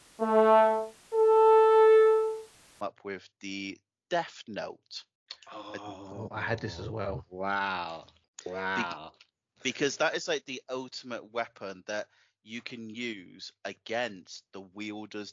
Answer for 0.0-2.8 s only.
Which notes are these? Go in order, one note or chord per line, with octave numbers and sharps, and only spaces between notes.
A3
A4